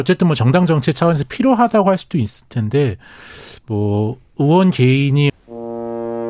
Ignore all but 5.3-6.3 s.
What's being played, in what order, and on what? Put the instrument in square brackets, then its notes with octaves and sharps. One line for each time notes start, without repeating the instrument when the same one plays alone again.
[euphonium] A#2